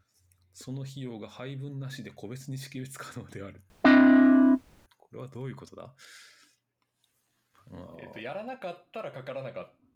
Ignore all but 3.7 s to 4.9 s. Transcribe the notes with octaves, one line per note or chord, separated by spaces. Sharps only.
C4 D4 E4 D#5